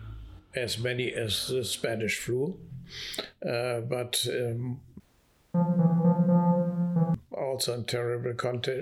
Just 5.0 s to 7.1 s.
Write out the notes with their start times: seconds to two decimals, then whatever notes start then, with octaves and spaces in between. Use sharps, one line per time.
5.54 F3
5.79 E3
6.04 F3
6.28 F3
6.96 E3